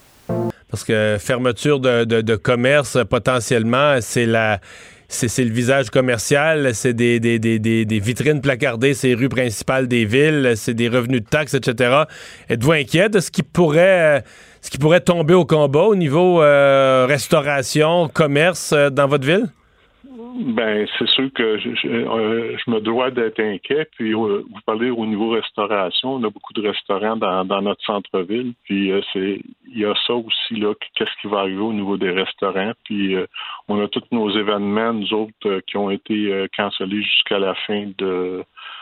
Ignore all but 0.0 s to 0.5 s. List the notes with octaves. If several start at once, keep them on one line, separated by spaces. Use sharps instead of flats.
A#2 F3 A3